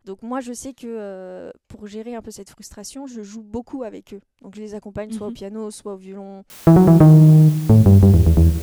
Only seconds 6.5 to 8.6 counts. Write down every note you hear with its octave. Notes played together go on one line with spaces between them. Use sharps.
E3
F#3
E3
D#3
A2
G2
G2
E2
E2
E2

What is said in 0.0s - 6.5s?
Donc moi je sais que euh, pour gérer un peu cette frustration, je joue beaucoup avec eux. Donc je les accompagne soit au mhm. piano, soit au violon.